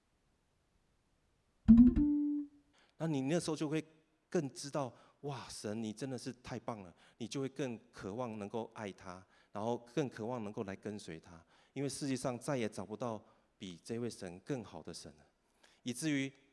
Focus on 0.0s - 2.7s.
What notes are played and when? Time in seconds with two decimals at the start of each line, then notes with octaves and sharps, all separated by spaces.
1.68 A3
1.77 B3
1.87 F4
1.96 D4